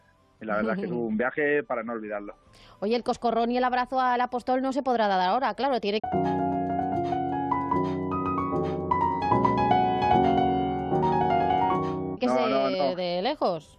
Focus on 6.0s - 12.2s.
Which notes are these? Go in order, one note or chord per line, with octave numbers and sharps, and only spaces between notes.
F#5
F#2 D#3 F#3 F5
G#5
F5
F5
F5
F#5
F#2 C#3 F3 F5
F#5
G#5
B5
F#2 D#3 F#3 B5
D#6
D#6
C#6
F2 D#3 F#3
B5
A#5
G#5
C#2 B2 F#3 B5
B5
G#5
F#5
G#5
D#2 C#3 F#3 F#5
F5
F#5
D#2 D#3 F#3
A#5
G#5
F#5
F5
G#5
F#5
A#5
F#2 D#3 F#3 C#6